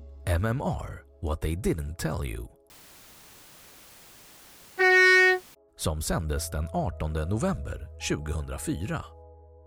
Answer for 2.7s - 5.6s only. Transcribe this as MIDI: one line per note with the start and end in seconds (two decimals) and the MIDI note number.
4.80 5.33 66